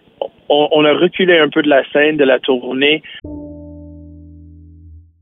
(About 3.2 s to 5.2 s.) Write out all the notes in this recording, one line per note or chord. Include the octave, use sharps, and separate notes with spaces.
E2 D4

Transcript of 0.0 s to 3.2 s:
on, a reculé un peu de la scène de la tournée.